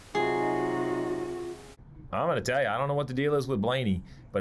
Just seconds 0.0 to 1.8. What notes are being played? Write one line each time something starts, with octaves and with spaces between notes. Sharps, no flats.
C3 F#3 D#4 F4 F#4 G#4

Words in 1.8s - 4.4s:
I'm going to tell you, I don't know what the deal is with Blaney, but